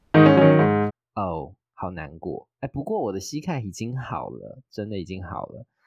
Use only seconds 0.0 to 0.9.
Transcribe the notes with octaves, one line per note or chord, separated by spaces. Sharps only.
G#2 D#3 D#4
C#4
D#3 F#3 C#4
G#2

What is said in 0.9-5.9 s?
哦。好难过哎！不过我的膝盖已经好了，真的已经好了。